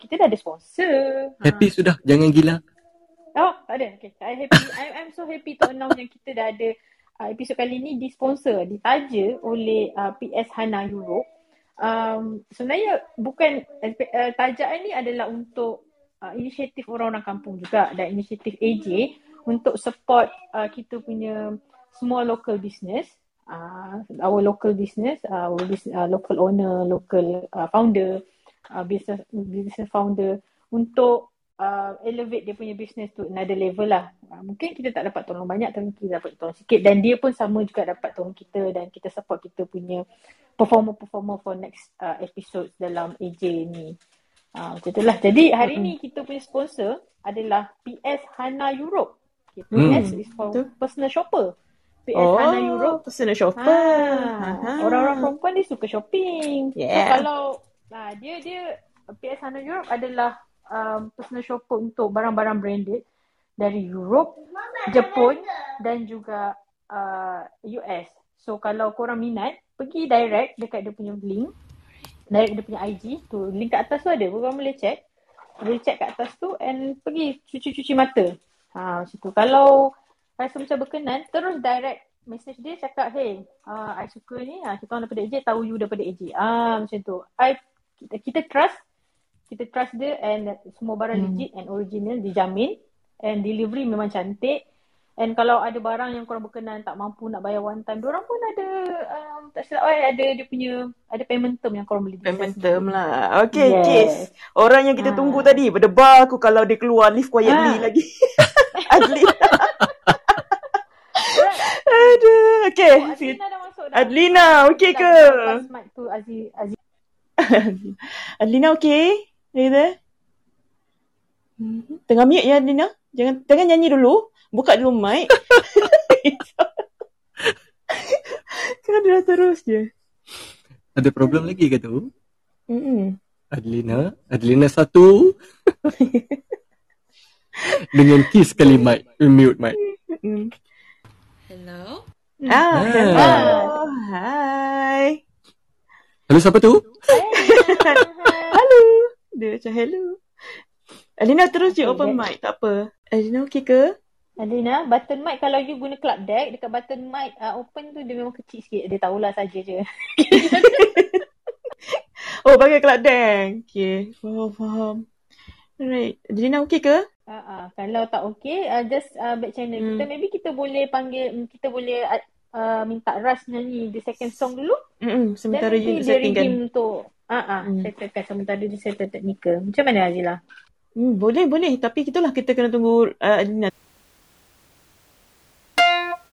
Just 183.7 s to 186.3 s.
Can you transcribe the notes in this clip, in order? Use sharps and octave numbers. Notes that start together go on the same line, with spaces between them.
F4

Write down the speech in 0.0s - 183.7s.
Kita dah ada sponsor. Happy sudah, jangan gila. Ha. Oh, tak ada. Okay. I happy. I, I'm so happy to announce yang kita dah ada uh, episod kali ni disponsor, ditaja oleh uh, PS Hana Europe. Um, sebenarnya bukan uh, tajaan ni adalah untuk uh, inisiatif orang-orang kampung juga dan inisiatif AJ untuk support uh, kita punya small local business uh, our local business uh, our business, uh, local owner local uh, founder uh, business business founder untuk uh, elevate dia punya business to another level lah. Uh, mungkin kita tak dapat tolong banyak tapi kita dapat tolong sikit. Dan dia pun sama juga dapat tolong kita dan kita support kita punya performer-performer for next uh, episode dalam AJ ni. Uh, macam itulah jadi hari ni kita punya sponsor adalah PS Hana Europe. Okay, PS is for Betul. personal shopper PS Oh, Hana Europe personal shopper. Ah, Aha. orang-orang perempuan dia suka shopping. So, Yeah. kalau ah, dia dia PS Hana Europe adalah um, personal shopper untuk barang-barang branded dari Europe, Jepun dan juga uh, US. So kalau korang minat, pergi direct dekat dia punya link, direct dia punya IG tu, link kat atas tu ada, korang boleh check. Boleh check kat atas tu and pergi cuci-cuci mata. Ha, macam tu. Kalau rasa macam berkenan, terus direct message dia cakap, hey, uh, I suka ni, ha, kita orang daripada AJ, tahu you daripada AJ. Ah, macam tu. I, kita, kita trust, kita trust dia and semua barang Hmm. legit and original, dijamin. And delivery memang cantik. And kalau ada barang yang korang berkenan tak mampu nak bayar one time, diorang pun ada, um, tak silap I, ada dia punya, ada payment term yang korang boleh Payment term lah. Okay, Yes. Kis. Orang yang kita Ah. tunggu tadi. Berdebar aku kalau dia keluar live quietly Ah. lagi. Adli. Aduh. Okay. Oh, Adlina dah masuk dah. Adlina, okay ke? Mic tu Aziz, Aziz. Adlina okay? Are you there? Mhm. Tengah mute ya Adlina. Jangan jangan nyanyi dulu. Buka dulu mic. kan dia terus je. Ada problem lagi ke tu? Mm-mm. Adlina, Adlina satu. Dengan kiss kali mic, mute mic. Hello? Ah, Ah. hello. Hi. Halo siapa tu? Hello. Dia macam hello. Adlina terus je Okay, open mic. Tak apa. Adlina okay ke? Adina, button mic kalau you guna club deck, dekat button mic uh, open tu dia memang kecil sikit. Dia tahulah saja je. Oh, pakai club dang. Okay. Faham, faham. Alright. Adlina okay ke? Uh, uh, kalau tak okay, uh, just uh, back channel Hmm. kita. Maybe kita boleh panggil, mm, kita boleh uh, uh, minta Ras nyanyi the second song dulu. Mm-mm. Sementara Dan you nanti dia settingkan. redeem untuk uh, uh, Hmm. settlekan sementara dia settle technical. Macam mana Azila? Hmm, boleh, boleh. Tapi itulah kita kena tunggu uh, Adlina.